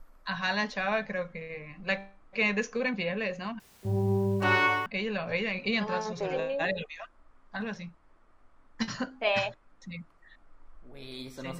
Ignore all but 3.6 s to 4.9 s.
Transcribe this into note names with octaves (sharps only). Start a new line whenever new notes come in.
G#2 G3
D3 F#3 D4 F#4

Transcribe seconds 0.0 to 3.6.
Ajá, la chava creo que la que descubre infieles, ¿no?